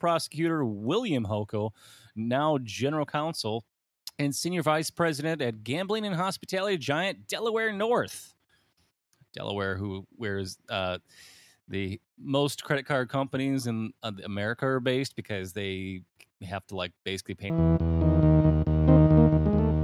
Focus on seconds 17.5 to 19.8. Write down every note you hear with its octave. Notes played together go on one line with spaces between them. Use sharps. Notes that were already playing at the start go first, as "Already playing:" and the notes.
Already playing: E3
E2
E2
D#3
D#2
D#2
D#2
D#3 C4
D#2
A#3
D#2
G#3
D#2
A3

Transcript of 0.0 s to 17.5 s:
prosecutor William Hochul, now general counsel and senior vice president at gambling and hospitality giant Delaware North. Delaware, who where's uh, the most credit card companies in uh, America are based because they have to like basically pay